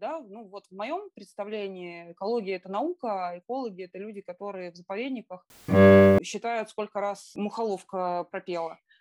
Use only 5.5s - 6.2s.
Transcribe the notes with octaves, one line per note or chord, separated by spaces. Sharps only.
G2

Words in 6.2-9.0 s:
считают, сколько раз мухоловка пропела